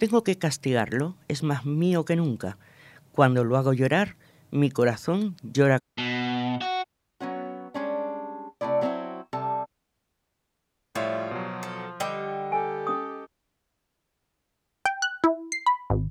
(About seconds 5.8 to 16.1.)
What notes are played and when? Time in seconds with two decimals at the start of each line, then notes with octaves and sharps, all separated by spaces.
5.98 B2
6.61 F#4
7.20 F#3 B3 C#4 F#4
7.74 G3 G#3 C#4 D4
8.61 C3 F3 A3 E4 D5
8.81 F#3 B3 C4 D4 E4 F#4
9.33 C3 G3 A4 A5
10.95 A2 F3 G3 F4 C#5 E5
11.31 B2 F#3
11.63 A4
12.00 D3 G3 D#5 G5 D6
12.52 G4 A4 G#5
12.87 C#4 D#6
14.85 G5
15.02 F#6
15.24 E4
15.52 C7
15.66 B5
15.90 G#1